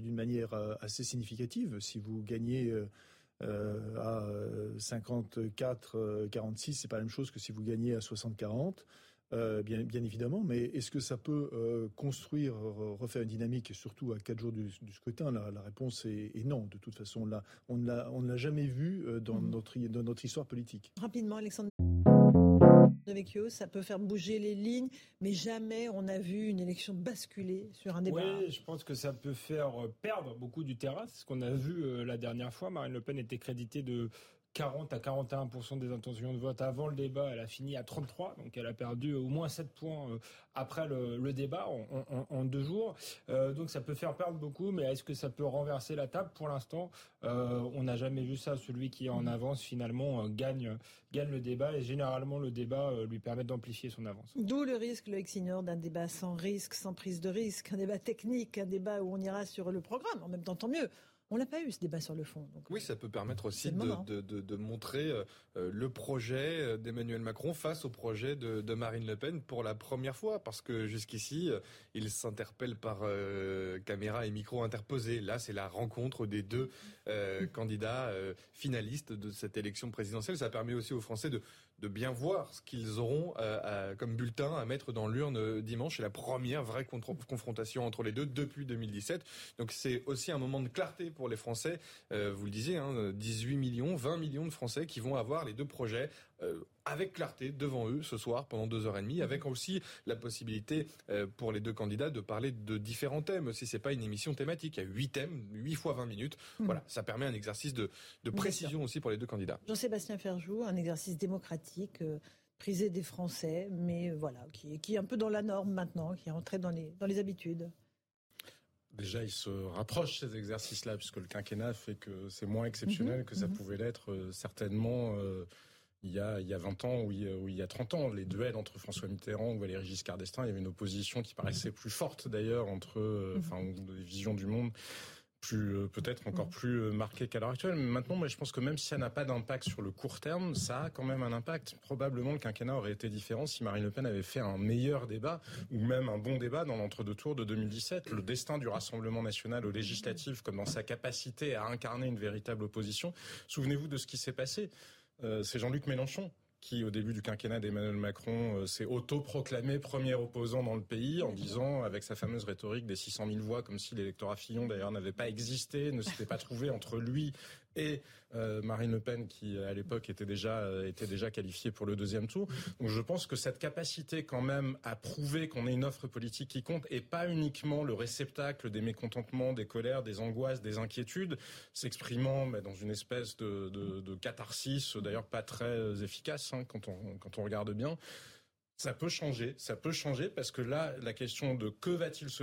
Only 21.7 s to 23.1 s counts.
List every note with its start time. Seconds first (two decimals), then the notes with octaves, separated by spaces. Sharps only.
21.79 F2
22.06 C#3 F3 G#3 B3
22.35 F2
22.61 C#3 F3 G#3 B3